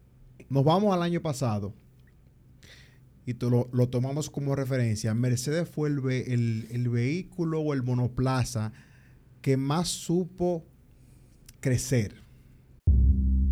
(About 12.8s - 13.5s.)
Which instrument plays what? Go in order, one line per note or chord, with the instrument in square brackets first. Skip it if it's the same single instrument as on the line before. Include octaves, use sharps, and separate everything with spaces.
[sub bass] C2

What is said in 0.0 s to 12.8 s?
nos vamos al año pasado y lo, lo tomamos como referencia, Mercedes fue el, ve- el- el vehículo o el monoplaza que más supo crecer